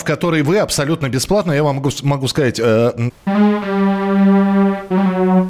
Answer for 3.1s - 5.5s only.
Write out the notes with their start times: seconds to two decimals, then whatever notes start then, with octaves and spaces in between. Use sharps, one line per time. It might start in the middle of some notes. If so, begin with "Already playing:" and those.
3.27 G3
3.35 G#3
3.62 G3
4.90 F#3
4.97 G3
5.06 F#3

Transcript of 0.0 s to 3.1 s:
в которой вы абсолютно бесплатно, я вам могу, могу сказать, э,